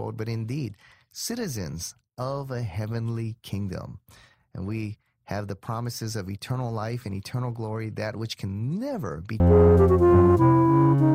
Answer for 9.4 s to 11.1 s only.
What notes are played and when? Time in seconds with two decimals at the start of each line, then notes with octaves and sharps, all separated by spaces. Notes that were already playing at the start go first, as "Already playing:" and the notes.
Already playing: F2
9.48 G#4
9.78 G4
9.89 F#4
9.99 F4
10.09 F#2
10.38 C3 E4
10.69 C#3
10.99 D#4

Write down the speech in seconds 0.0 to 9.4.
world, but indeed citizens of a heavenly kingdom. And we have the promises of eternal life and eternal glory, that which can never be